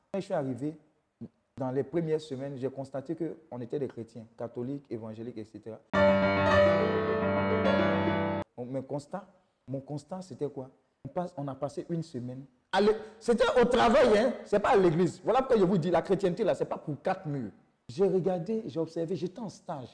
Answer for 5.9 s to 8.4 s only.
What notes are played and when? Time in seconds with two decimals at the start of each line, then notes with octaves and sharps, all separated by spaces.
5.94 G2 D5
6.08 G2
6.22 G2
6.37 G2
6.46 D#5
6.50 G2 D5
6.66 E3
6.80 A3
6.94 A3
7.08 A3
7.22 G2
7.36 G2
7.50 A3
7.65 G2 C#5
7.79 E3
7.93 G2
8.07 E3